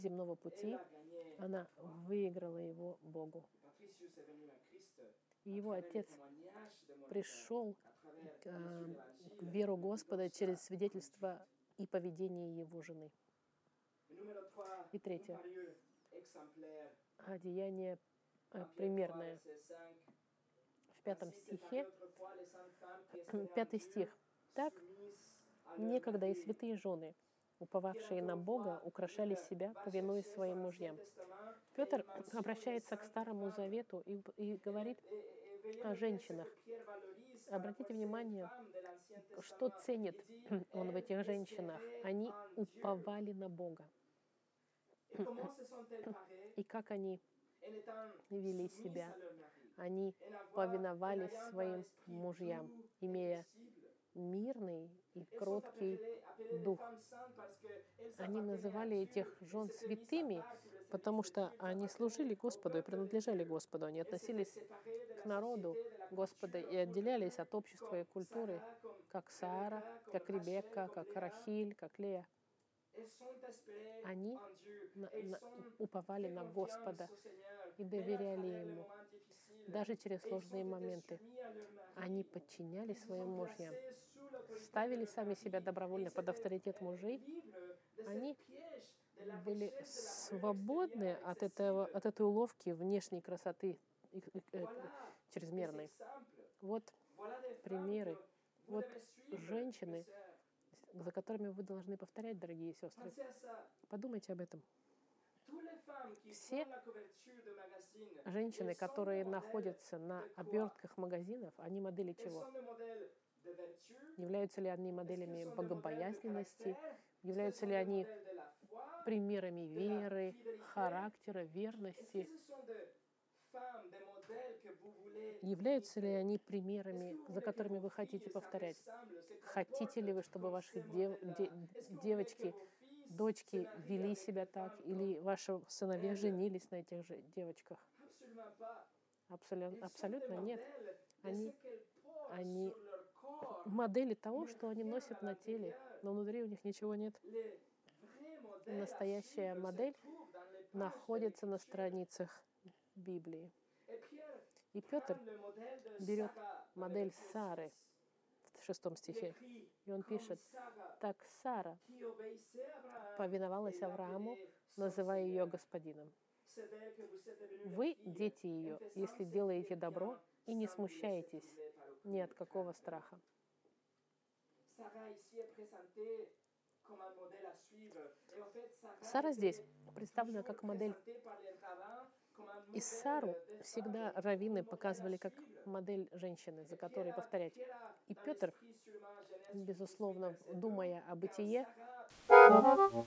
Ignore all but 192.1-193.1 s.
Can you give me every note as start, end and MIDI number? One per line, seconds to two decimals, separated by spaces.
192.31 192.47 68
192.31 192.47 70
192.31 192.47 71
192.31 192.47 77
192.31 192.47 78
192.31 192.47 80
192.49 192.59 55
192.49 192.59 57
192.49 192.59 68
192.62 192.74 60
192.62 192.74 61
192.77 192.85 67
192.90 193.00 46